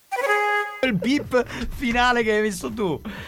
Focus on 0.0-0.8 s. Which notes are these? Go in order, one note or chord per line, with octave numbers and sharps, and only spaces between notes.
G5
B4
C#5
G#4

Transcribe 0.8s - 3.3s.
il pip finale che hai visto tu?